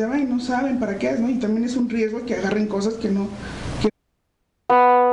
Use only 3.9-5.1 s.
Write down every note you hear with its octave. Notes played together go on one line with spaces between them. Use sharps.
B3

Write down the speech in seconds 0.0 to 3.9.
lleva y no saben para qué es, ¿no? Y también es un riesgo que agarren cosas que no, que